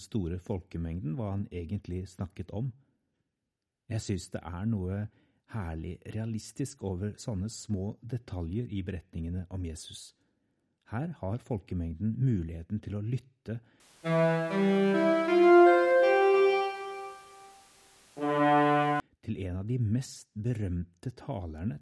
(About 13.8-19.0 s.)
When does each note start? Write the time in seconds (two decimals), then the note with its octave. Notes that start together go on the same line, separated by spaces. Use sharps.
14.04 E3
14.50 G3
14.93 E4
15.28 F4
15.66 C5
16.02 G4
16.34 G4
18.18 D3